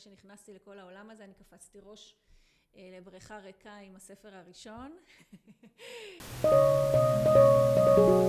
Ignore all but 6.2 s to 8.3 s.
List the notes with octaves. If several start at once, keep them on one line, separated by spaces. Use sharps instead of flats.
B2
D#5
C#3 C#5
C#3
B2 D#5
G#3
D#5
B2 C#5
B2
F#3 D#5
C#5
F#3 G#4
F#4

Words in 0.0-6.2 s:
שנכנסתי לכל העולם הזה אני קפצתי ראש אה, לבריכה ריקה עם הספר הראשון